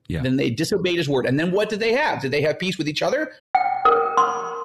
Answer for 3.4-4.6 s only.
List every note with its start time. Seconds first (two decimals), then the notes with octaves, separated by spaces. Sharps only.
3.55 G5
3.85 A#4
4.17 C6